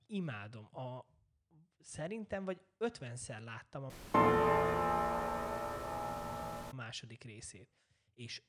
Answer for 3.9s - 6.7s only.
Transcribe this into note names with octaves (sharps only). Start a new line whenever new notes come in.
A#1 E2 A4 C6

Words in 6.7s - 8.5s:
második részét. És